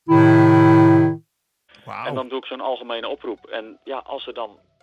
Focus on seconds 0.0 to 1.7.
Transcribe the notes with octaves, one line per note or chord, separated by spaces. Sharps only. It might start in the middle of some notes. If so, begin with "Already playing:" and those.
A2 C3 D#3 E4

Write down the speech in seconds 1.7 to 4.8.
Wow. En dan doe ik zo'n algemene oproep. En ja, als er dan